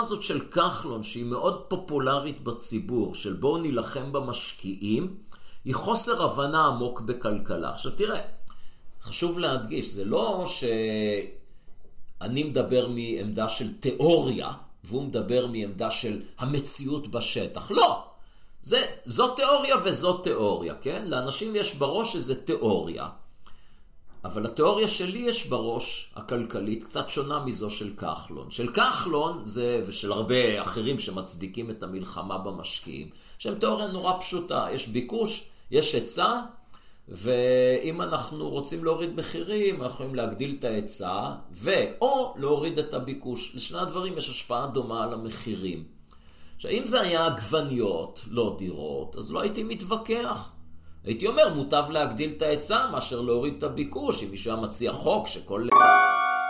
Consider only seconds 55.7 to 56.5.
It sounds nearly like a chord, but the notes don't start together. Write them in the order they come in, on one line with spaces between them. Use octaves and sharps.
C#6 D6 F#5 F5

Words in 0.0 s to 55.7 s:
הזאת של כחלון, שהיא מאוד פופולרית בציבור, של בואו נילחם במשקיעים, היא חוסר הבנה עמוק בכלכלה. עכשיו תראה, חשוב להדגיש, זה לא שאני מדבר מעמדה של תיאוריה, והוא מדבר מעמדה של המציאות בשטח. לא! זה, זו תיאוריה וזו תיאוריה, כן? לאנשים יש בראש איזה תיאוריה. אבל התיאוריה שלי יש בראש, הכלכלית, קצת שונה מזו של כחלון. של כחלון, זה, ושל הרבה אחרים שמצדיקים את המלחמה במשקיעים, שהם תיאוריה נורא פשוטה. יש ביקוש, יש היצע, ואם אנחנו רוצים להוריד מחירים, אנחנו יכולים להגדיל את ההיצע, ו/או להוריד את הביקוש. לשני הדברים יש השפעה דומה על המחירים. עכשיו, אם זה היה עגבניות, לא דירות, אז לא הייתי מתווכח. הייתי אומר, מוטב להגדיל את ההיצע מאשר להוריד את הביקוש. אם מישהו היה מציע חוק שכל